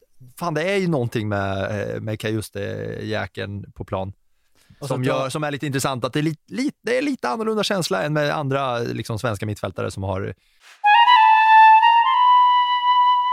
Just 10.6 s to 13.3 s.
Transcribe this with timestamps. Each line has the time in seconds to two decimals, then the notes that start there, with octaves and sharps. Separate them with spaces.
10.84 G#5
10.95 A#5
11.06 B5
11.16 A5
11.81 A#5
12.05 C6
12.14 B5